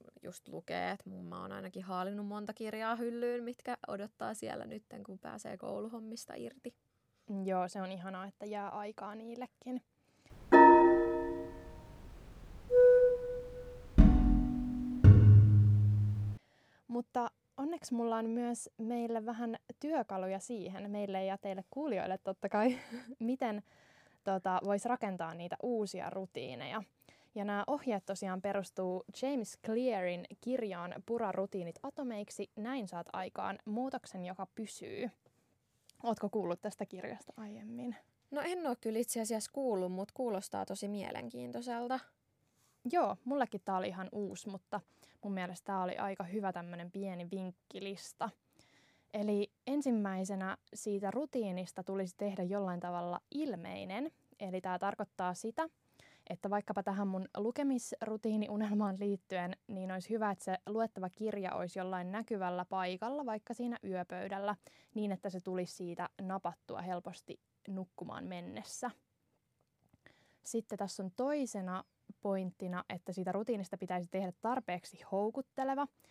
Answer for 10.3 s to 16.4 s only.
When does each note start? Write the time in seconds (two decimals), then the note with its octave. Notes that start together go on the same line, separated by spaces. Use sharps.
10.52 C#4 F4 A#4 D#5 A#5
12.71 B4
13.98 B3 D4
15.04 G#2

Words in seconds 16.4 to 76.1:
Mutta onneksi mulla on myös meille vähän työkaluja siihen, meille ja teille kuulijoille totta kai, miten tota, voisi rakentaa niitä uusia rutiineja. Ja nämä ohjeet tosiaan perustuu James Clearin kirjaan Pura rutiinit atomeiksi, näin saat aikaan muutoksen, joka pysyy. Ootko kuullut tästä kirjasta aiemmin? No en ole kyllä itse asiassa kuullut, mutta kuulostaa tosi mielenkiintoiselta. Joo, mullekin tämä oli ihan uusi, mutta mun mielestä tämä oli aika hyvä tämmöinen pieni vinkkilista. Eli ensimmäisenä siitä rutiinista tulisi tehdä jollain tavalla ilmeinen. Eli tämä tarkoittaa sitä, että vaikkapa tähän mun lukemisrutiiniunelmaan liittyen, niin olisi hyvä, että se luettava kirja olisi jollain näkyvällä paikalla, vaikka siinä yöpöydällä, niin että se tulisi siitä napattua helposti nukkumaan mennessä. Sitten tässä on toisena pointtina, että siitä rutiinista pitäisi tehdä tarpeeksi houkutteleva,